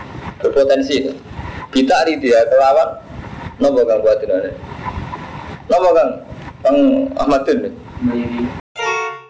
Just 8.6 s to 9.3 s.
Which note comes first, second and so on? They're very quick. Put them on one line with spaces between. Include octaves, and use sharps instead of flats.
F5 A#4 A4 F#4